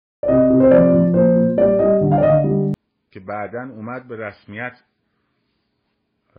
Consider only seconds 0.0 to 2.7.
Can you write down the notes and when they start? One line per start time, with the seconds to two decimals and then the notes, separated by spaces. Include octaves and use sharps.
0.23 D5
0.28 C3 D#5
0.50 C3
0.60 C5
0.71 F3 D5
0.93 F3
1.14 A#2 C5
1.36 A#2
1.57 G3 D5
1.79 G3 D#5
2.01 D3
2.12 F5
2.18 D5
2.22 D3 D#5
2.44 G3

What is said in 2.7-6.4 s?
که بعدا اومد به رسمیت